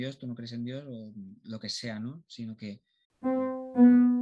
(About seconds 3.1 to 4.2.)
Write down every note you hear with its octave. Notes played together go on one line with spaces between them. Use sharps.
C4
B3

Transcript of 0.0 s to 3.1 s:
Dios, tú no crees en Dios, o lo que sea, ¿no? Sino que...